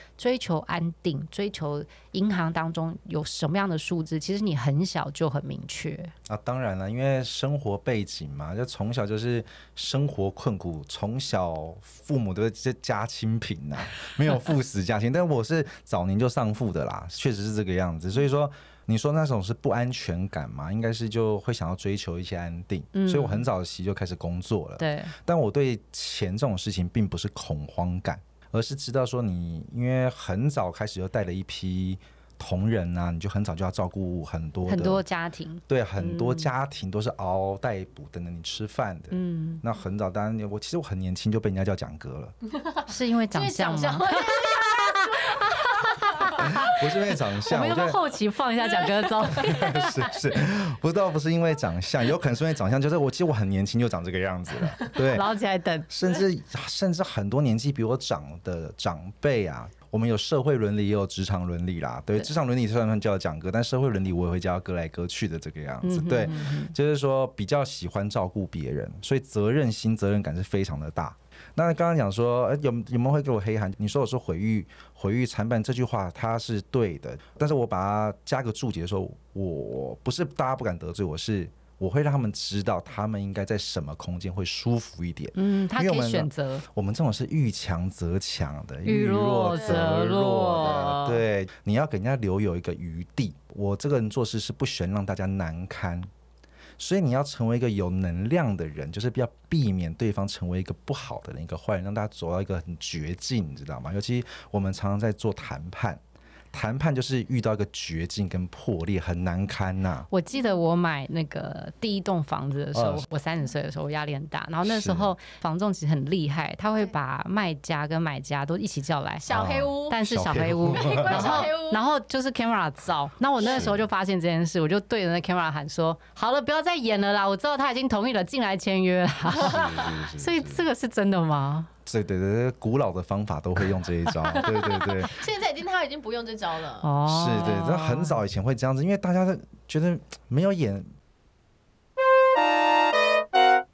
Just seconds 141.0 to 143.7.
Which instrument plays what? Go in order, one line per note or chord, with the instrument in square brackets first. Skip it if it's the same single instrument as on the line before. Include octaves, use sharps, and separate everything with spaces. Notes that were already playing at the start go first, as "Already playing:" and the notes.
[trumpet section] C5
D#4 F4 D5 F5 A5 A#5
A3 B4 D5 D#5
C4 F#4 A#4 F5 F#5